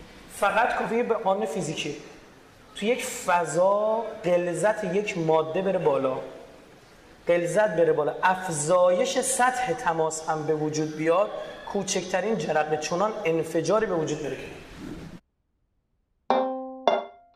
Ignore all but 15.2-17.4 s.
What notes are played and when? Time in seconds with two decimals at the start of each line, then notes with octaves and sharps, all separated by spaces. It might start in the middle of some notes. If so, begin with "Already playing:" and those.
16.30 C4
16.87 F5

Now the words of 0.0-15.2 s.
فقط کافیه به قانون فیزیکی. تو یک فضا قلزت یک ماده بره بالا. قلزت بره بالا. افزایش سطح تماس هم به وجود بیاد کوچکترین جرقه چنان انفجاری به وجود بره